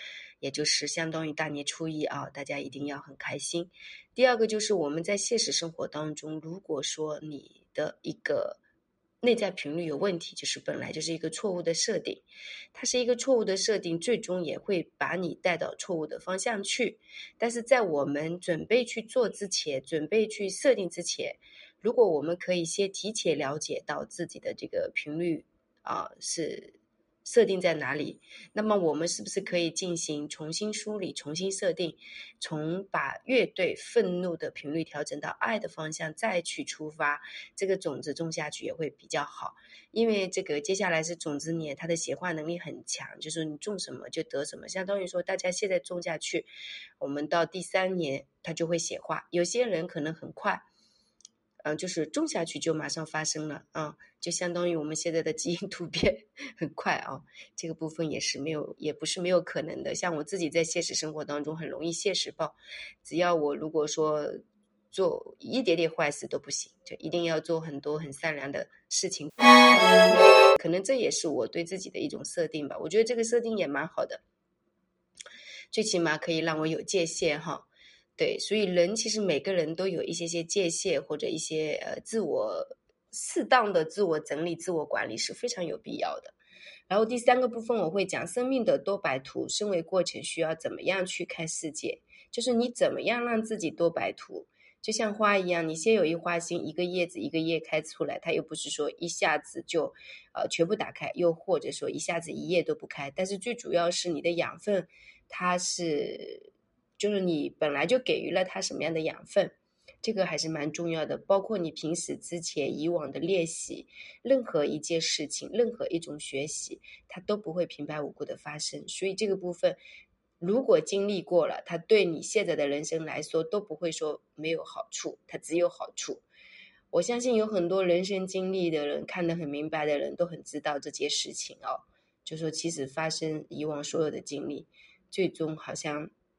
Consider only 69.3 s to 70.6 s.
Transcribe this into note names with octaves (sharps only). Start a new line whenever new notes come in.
B3 D#5 G#5 A#5 C#6 B6
F#3 A4 E5 G#6
G4 A4 C5 C#5 D#5 E6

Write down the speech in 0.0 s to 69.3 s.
也就是相当于大年初一啊，大家一定要很开心。第二个就是我们在现实生活当中，如果说你的一个。内在频率有问题，就是本来就是一个错误的设定，它是一个错误的设定，最终也会把你带到错误的方向去。但是在我们准备去做之前，准备去设定之前，如果我们可以先提前了解到自己的这个频率啊是。设定在哪里？那么我们是不是可以进行重新梳理、重新设定，从把乐队愤怒的频率调整到爱的方向，再去出发，这个种子种下去也会比较好。因为这个接下来是种子年，它的显化能力很强，就是你种什么就得什么。相当于说，大家现在种下去，我们到第三年它就会显化。有些人可能很快。嗯，就是种下去就马上发生了啊，就相当于我们现在的基因突变很快啊，这个部分也是没有，也不是没有可能的。像我自己在现实生活当中很容易现实报，只要我如果说做一点点坏事都不行，就一定要做很多很善良的事情。